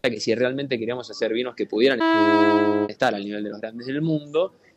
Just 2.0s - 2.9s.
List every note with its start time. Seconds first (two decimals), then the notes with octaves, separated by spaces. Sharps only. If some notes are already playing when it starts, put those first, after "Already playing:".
Already playing: E4
2.15 G#2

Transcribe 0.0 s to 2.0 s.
que si realmente queríamos hacer vinos que pudieran